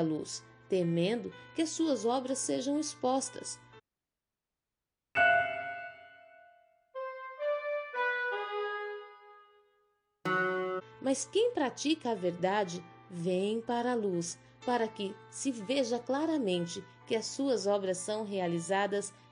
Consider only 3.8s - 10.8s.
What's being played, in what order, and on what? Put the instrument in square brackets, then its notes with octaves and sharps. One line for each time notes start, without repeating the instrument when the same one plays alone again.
[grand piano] E5 F5 F#6 C#7 E7
[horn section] C5
D5
B4
G#4
[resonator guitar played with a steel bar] F#3